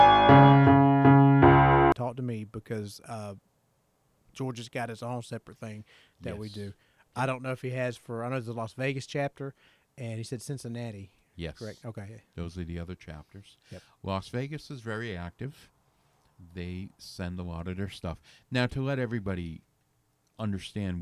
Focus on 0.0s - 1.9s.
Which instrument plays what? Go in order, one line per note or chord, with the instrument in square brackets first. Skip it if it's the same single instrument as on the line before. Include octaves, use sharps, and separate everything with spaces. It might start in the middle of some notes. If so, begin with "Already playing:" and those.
Already playing: [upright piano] G#1 G#5
C#3
C#3
C#3
C#2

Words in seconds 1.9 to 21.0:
talk to me because uh, Georgia's got its own separate thing that we do. I don't know if he has for, I know there's a Las Vegas chapter, and he said Cincinnati. Yes, Correct. Okay. Those are the other chapters. Yep. Las Vegas is very active. They send a lot of their stuff. Now, to let everybody understand